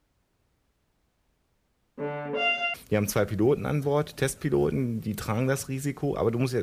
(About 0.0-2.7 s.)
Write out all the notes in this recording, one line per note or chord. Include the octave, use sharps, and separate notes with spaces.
D3
F5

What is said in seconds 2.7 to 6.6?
Die haben zwei Piloten an Bord, Testpiloten, die tragen das Risiko, aber du musst ja